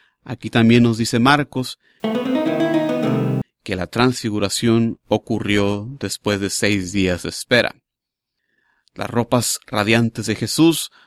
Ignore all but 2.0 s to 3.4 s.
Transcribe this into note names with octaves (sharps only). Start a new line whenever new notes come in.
A3
B3
C4
D#4
D#2 D#3 E4
E4
D#4
B3
C2 C3 D#3 A3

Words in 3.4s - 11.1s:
que la transfiguración ocurrió después de seis días de espera. Las ropas radiantes de Jesús